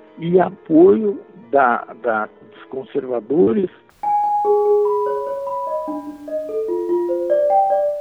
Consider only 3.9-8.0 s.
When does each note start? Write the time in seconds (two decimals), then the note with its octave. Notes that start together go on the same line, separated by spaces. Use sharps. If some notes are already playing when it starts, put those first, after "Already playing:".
4.03 G#5
4.24 G#5
4.45 G#4
4.65 G#4
4.85 B5
5.06 C#5
5.27 C#5
5.47 B5
5.67 D#5
5.88 D4
6.07 D4
6.28 D#5
6.49 A4
6.68 F4
6.89 F4
7.09 C5
7.30 D5
7.50 G5
7.70 D5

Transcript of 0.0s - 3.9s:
e apoio da, da, dos conservadores